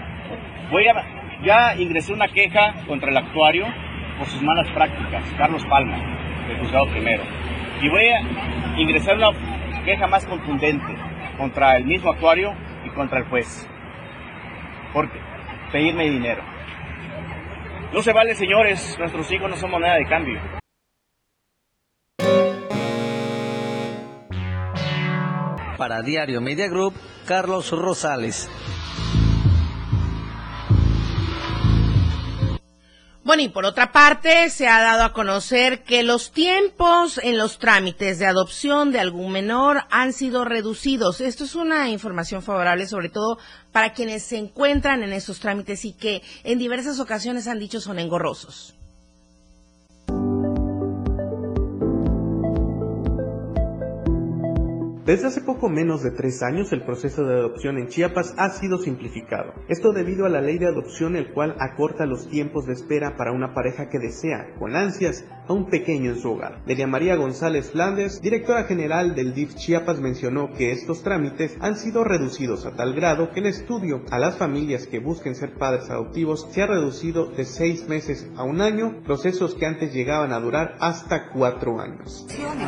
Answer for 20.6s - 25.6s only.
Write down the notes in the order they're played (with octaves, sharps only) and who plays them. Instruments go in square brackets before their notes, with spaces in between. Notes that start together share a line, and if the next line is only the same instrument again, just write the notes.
[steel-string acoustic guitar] F3 G3 B3 [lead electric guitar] C#5
[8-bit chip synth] A#2 C#3 G#3
[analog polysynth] F#2
D3 E3 F#3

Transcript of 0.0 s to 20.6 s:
Voy a, ya ingresé una queja contra el actuario por sus malas prácticas, Carlos Palma, del juzgado primero. Y voy a ingresar una queja más contundente contra el mismo actuario contra el juez. Porque pedirme dinero. No se vale, señores, nuestros hijos no son moneda de cambio.